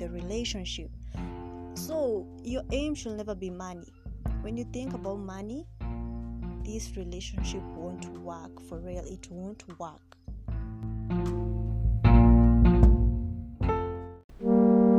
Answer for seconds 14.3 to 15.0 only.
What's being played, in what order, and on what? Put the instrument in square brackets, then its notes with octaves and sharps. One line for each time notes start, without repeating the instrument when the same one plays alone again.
[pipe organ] G3 A#3